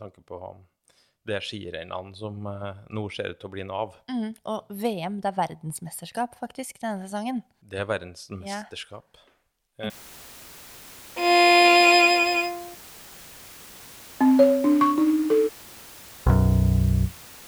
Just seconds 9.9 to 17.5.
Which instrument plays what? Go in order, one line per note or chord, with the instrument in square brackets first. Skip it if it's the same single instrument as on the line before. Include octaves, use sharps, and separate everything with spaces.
[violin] F4 D#7
[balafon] C4
C#5
D4
C#6
D#4
A4
[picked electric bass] B1 F#2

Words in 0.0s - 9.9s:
tanke på det skirennene som eh, nå ser ut til å bli noe av. Mm, og VM, det er verdensmesterskap faktisk denne sesongen. Det er verdensmesterskap. Ja.